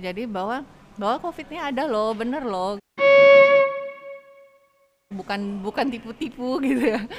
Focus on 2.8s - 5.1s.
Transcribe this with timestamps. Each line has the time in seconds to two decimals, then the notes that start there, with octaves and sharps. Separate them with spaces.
2.99 C#5